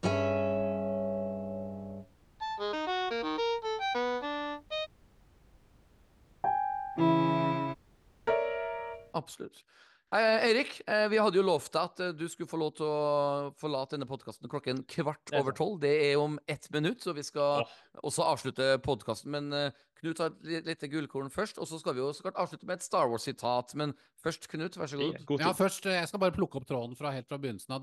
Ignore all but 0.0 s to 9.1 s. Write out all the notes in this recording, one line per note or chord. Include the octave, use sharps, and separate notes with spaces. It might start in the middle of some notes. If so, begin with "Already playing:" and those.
G2 C#4 G#4 C#5 E5 G#5
A5
G#3
D#4
F#4
A#3
D#3
A#4
A4
G5
B3
D4
D#5
G5 G#5
C#3 E3 E4
A#4 C#5 D5 E5